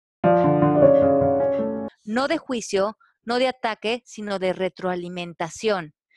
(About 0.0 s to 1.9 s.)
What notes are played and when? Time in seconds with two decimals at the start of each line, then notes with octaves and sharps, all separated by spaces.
0.24 F3 D5
0.44 D3
0.62 D3
0.75 D5
0.82 C#3 C#5
1.02 C#3
1.21 C#3
1.40 C#4
1.59 A3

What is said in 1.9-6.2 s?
no de juicio, no de ataque, sino de retroalimentación